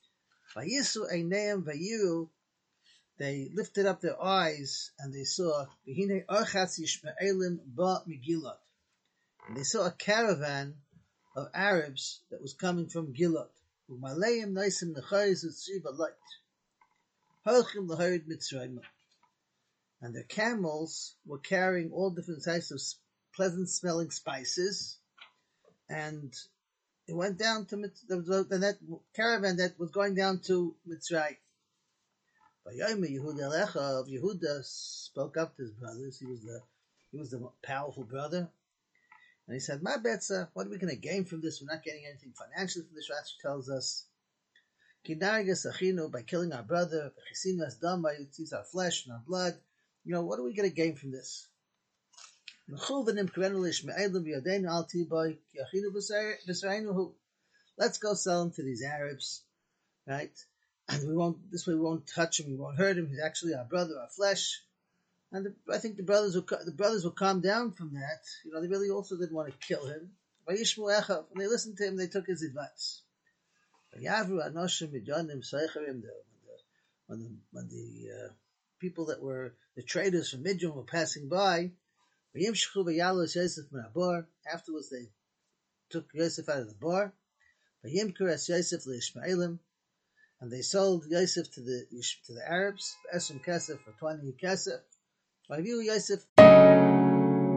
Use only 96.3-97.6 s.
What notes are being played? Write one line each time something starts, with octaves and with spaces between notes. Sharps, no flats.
D2 C#3 F#3 A3 C#4 D#5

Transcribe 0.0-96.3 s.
Vayisu Eineim Vayiru, they lifted up their eyes and they saw Vihine Archatz Yishmaelim Ba Megilot. And they saw a caravan of Arabs that was coming from Gilot. Umaleim Naisim Nechayz Utsriva Light. Halchim Laharid Mitzrayim. And their camels were carrying all different types of pleasant smelling spices and it went down to the, the net caravan that was going down to Mitzrayim. Yehuda Alecha of Yehuda spoke up to his brothers. He was the he was the powerful brother, and he said, "My betza, what are we going to gain from this? We're not getting anything financially from this." Rashi tells us, by killing our brother, sees our flesh and our blood. You know, what are we going to gain from this? Let's go sell him to these Arabs, right? And we won't, this way we won't touch him, we won't hurt him. He's actually our brother, our flesh. And the, I think the brothers will, the brothers will calm down from that. You know, they really also didn't want to kill him. When they listened to him, they took his advice. When the, when the, when the uh, people that were the traders from Midian were passing by, Afterwards, they took Yosef out of the bar. And they sold Yosef to the to the Arabs, Esrim Kesef for twenty Kesef. Yosef